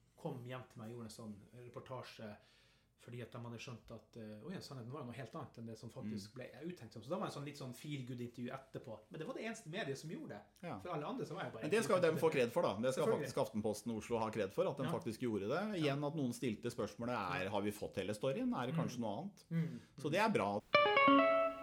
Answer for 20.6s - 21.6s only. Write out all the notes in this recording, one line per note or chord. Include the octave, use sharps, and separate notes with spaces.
D5
G#4
C#5
C#4
E5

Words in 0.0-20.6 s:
Kom hjem til meg og gjorde en sånn reportasje fordi at de hadde skjønt at uh, ja, sannheten var noe helt annet enn det som Mm. faktisk ble uttenkt. Så da var det en sånn litt sånn feel good-intervju etterpå. Men det var det eneste mediet som gjorde det. Ja. For alle andre så var jeg bare Men det skal jo dem få kred for, da. Det skal faktisk Aftenposten Oslo ha kred for, at de Ja. faktisk gjorde det. Igjen at noen stilte spørsmålet er har vi fått hele storyen, er det Mm. kanskje noe annet? Så det er bra.